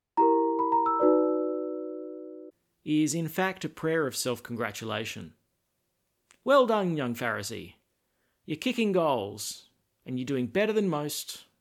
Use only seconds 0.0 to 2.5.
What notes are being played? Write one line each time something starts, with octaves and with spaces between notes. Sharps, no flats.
E4 G4 A#4 A#5
B5
A#5
E6
D#4 F#4 B4 D5